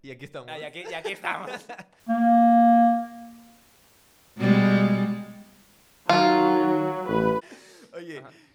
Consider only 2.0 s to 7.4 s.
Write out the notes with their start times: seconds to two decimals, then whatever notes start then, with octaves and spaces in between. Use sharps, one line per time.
2.09 A#3
4.37 B2 G3 G#3
6.09 D#3 F#3 F4
7.08 A1 B4